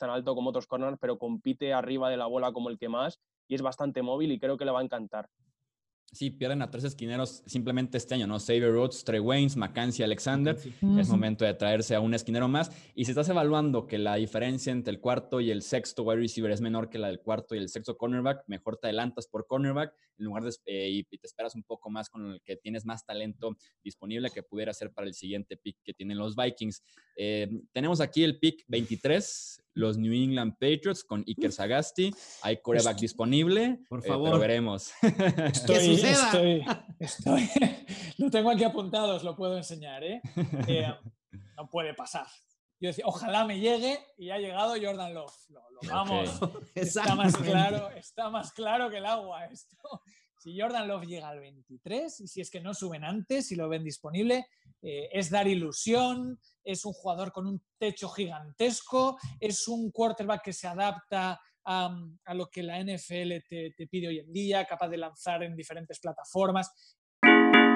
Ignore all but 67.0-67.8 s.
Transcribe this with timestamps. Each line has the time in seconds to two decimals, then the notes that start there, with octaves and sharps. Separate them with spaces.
67.23 A#3 C#4 E4 G#4
67.53 A#3 C#4 E4 G#4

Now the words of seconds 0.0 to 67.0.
tan alto como otros corners, pero compite arriba de la bola como el que más y es bastante móvil y creo que le va a encantar. Sí, pierden a tres esquineros simplemente este año, ¿no? Xavier Rhodes, Trey Waynes, McCancy, Alexander. Es momento de traerse a un esquinero más. Y si estás evaluando que la diferencia entre el cuarto y el sexto wide receiver es menor que la del cuarto y el sexto cornerback, mejor te adelantas por cornerback en lugar de eh, y te esperas un poco más con el que tienes más talento disponible que pudiera ser para el siguiente pick que tienen los Vikings. Eh, tenemos aquí el pick 23, los New England Patriots con Iker Sagasti. Hay coreback disponible. Por favor. pero veremos. Estoy, estoy, lo tengo aquí apuntado, os lo puedo enseñar. ¿eh? ¿eh? no puede pasar. Yo decía, ojalá me llegue y ha llegado Jordan Love. Lo, vamos. Está más, claro, está más claro que el agua esto. Si Jordan Love llega al 23 y si es que no suben antes y lo ven disponible, eh, es dar ilusión, es un jugador con un techo gigantesco, es un quarterback que se adapta a, lo que la NFL te, pide hoy en día, capaz de lanzar en diferentes plataformas.